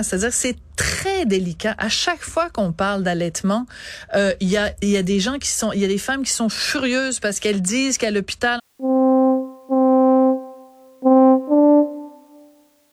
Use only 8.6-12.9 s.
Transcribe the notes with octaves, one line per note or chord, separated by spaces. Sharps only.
C4
C4
C4
D4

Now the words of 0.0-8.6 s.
C'est-à-dire c'est très délicat. À chaque fois qu'on parle d'allaitement, euh, il y a il y a des gens qui sont il y a des femmes qui sont furieuses parce qu'elles disent qu'à l'hôpital